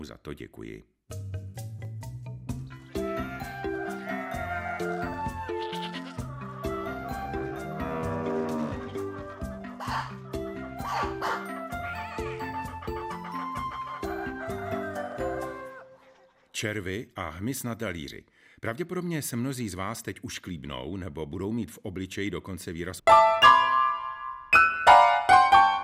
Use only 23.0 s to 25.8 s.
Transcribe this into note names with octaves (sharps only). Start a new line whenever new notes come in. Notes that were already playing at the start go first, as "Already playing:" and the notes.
E5 A5 D6
B5 C6 D6 G#6 F7
E6 F#6 D#7
D5 F5 F#5 G#5 A#5 B5
F#5 G5 C6
G5 A5 C#6